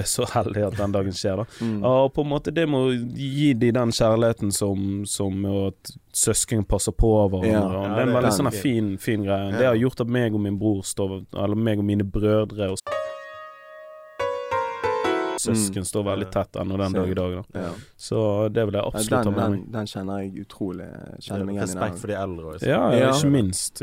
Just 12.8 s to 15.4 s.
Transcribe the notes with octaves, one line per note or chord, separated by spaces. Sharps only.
D5
C#5 D#5
B4 C#5
A#4 C5
A4 B4
E4 F#4